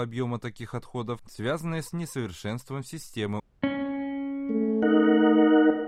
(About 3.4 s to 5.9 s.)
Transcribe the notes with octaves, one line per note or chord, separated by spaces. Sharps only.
C#4
A3
D#4 A#4 F#5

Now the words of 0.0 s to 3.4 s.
объема таких отходов связаны с несовершенством системы